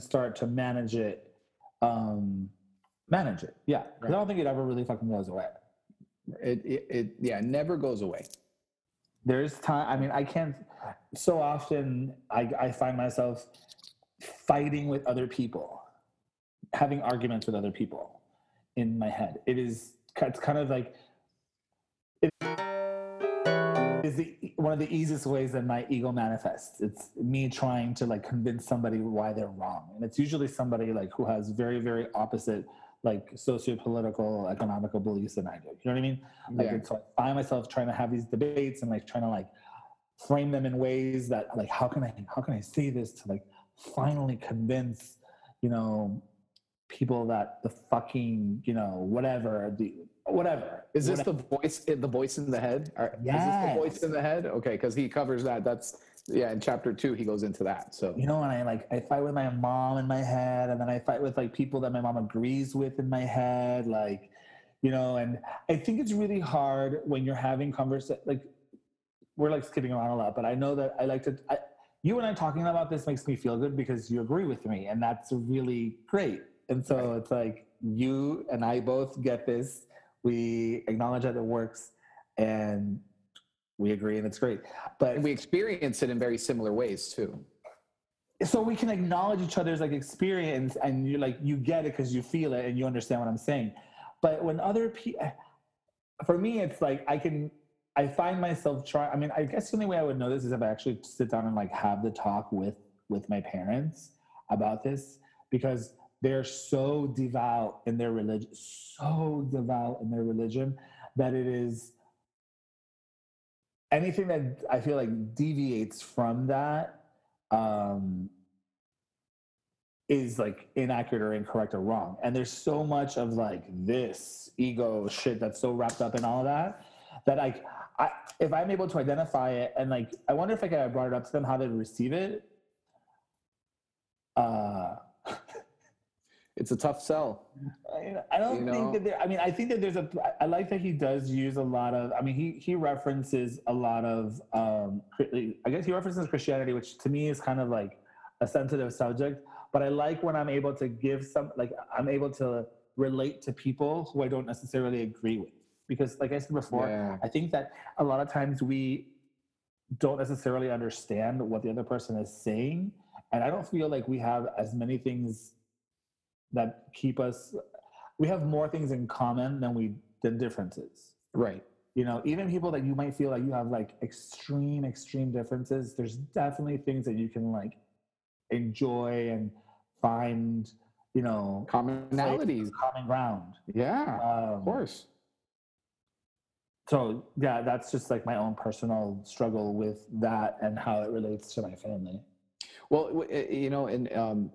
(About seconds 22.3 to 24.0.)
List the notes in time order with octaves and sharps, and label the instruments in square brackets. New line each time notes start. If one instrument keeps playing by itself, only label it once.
[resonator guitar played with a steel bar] E3 F#4 A#4
[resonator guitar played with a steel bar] G3 [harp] A#5
[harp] G4 G#4 E5
[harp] E3 C#6 F#6 [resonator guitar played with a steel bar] B4 C#5
[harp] C3 D5 [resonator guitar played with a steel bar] G5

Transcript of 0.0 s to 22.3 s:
start to manage it um, manage it. Yeah, right. I don't think it ever really fucking goes away. It, it, it yeah never goes away. There's time. I mean, I can't. So often, I, I find myself fighting with other people, having arguments with other people in my head. It is. It's kind of like. It